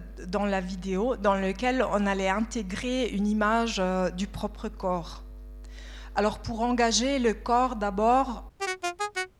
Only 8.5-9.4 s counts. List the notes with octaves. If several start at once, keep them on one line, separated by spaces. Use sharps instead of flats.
G4
F#4
F4
G#4
F#4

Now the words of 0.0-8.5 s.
dans la vidéo, dans lequel on allait intégrer une image du propre corps. Alors pour engager le corps, d'abord,